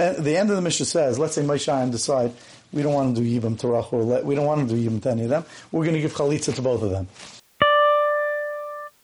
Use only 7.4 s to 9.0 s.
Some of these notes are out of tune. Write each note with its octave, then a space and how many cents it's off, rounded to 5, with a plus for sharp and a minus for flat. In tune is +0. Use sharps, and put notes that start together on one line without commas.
D5 +10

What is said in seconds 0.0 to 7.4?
the end of the Mishnah says, let's say Moshe decide, we don't want to do Yibam to Rachel. We don't want to do Yibam to any of them. We're going to give Chalitza to both of them.